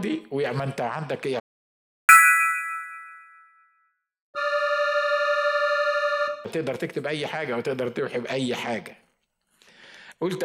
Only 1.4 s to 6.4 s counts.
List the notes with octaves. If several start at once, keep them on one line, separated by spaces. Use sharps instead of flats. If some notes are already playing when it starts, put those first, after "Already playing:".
E6 F#6 G#6 B6 D7 D#7
D5 D#6 F6